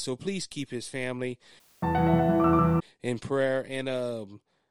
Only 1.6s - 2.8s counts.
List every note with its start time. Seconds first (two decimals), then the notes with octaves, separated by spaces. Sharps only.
1.82 E2 A5
1.95 E3 F#5
2.06 E5
2.13 E2
2.19 F#5
2.29 E3
2.40 D6
2.43 E2 E6
2.53 D6
2.59 E3 E6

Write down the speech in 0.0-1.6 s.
So please keep his family